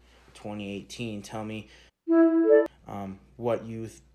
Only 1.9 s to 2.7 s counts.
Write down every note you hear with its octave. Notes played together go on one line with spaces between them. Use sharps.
E4
A4 D5